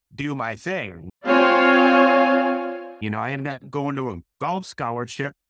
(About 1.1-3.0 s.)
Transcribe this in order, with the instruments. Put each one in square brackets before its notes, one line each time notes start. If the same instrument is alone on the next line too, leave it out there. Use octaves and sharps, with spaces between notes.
[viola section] C4 F4 C#5 D5 F5 G#5